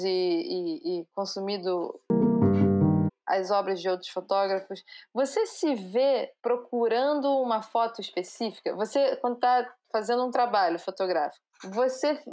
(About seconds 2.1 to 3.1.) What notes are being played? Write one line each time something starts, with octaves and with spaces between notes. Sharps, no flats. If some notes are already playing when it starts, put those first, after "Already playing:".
Already playing: E3 G3 A#3
A#3
G2
G2
D#3